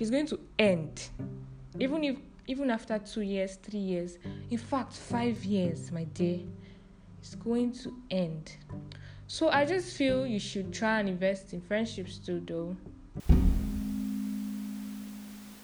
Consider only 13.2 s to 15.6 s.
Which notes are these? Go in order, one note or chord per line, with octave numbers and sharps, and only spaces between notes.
G#3 C4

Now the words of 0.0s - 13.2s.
It's going to end, even if even after two years, three years, in fact, five years, my dear, it's going to end. So I just feel you should try and invest in friendships too, though.